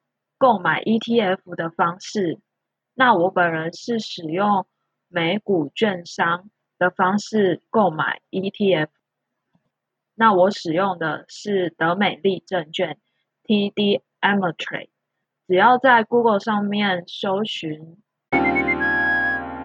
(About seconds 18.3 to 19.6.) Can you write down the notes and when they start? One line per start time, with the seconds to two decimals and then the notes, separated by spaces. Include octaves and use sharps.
18.32 D#2 C#3 G3 C4 F4 C#7
18.44 C7
18.55 C#7
18.68 C7
18.80 G#6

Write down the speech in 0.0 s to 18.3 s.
购买 ETF 的方式。那我本人是使用 美股券商的方式购买 ETF。那我使用的是德美利证券 TD Ameritrade，只要在 Google 上面搜寻